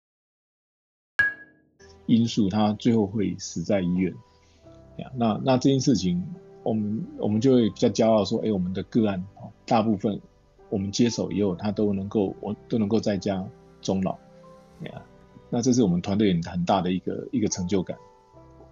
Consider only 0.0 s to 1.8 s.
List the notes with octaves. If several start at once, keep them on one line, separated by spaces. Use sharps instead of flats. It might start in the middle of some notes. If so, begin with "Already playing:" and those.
G#6